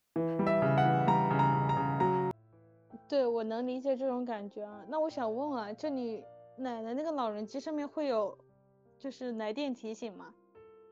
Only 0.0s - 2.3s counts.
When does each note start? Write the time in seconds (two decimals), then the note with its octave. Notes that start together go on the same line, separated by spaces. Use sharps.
0.16 E3
0.39 G3
0.47 E5
0.62 C#3
0.78 F#5
0.85 E3
1.07 G3 A#5
1.31 C#3
1.39 A#5
1.54 C#3
1.69 A#5
1.77 C#3
2.00 F#3 A#5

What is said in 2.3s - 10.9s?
对，我能理解这种感觉啊。那我想问啊，就你奶奶那个老人机上面会有就是来电提醒吗？